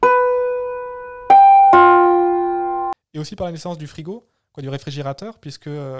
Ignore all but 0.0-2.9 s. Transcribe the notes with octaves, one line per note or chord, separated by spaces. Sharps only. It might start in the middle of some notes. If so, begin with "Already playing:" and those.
B4
G5
F4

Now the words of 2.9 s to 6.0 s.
et aussi par la naissance du frigo, du réfrigérateur, puisque